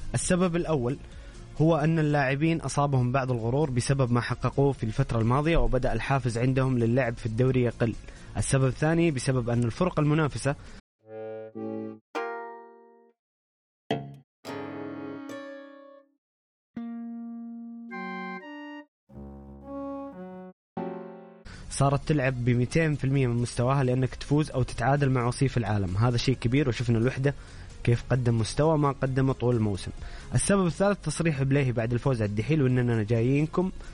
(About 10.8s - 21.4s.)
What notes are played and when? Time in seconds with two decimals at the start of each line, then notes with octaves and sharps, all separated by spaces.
11.02 A2
11.55 A2 C#4 G4
12.15 A#3 F4 G4 A#4
13.91 C#2
14.45 E2 G#2 D3 C#4 D#4
15.29 C#5 D5
16.77 A#3
17.91 F#3 G5 C6
18.42 D4 A#5
19.11 C#2
19.64 C#4
20.16 F#3
20.77 F3 F#3 A3 C4 F#4 G4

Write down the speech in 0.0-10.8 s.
السبب الأول هو أن اللاعبين أصابهم بعض الغرور بسبب ما حققوه في الفترة الماضية وبدأ الحافز عندهم للعب في الدوري يقل. السبب الثاني بسبب أن الفرق المنافسة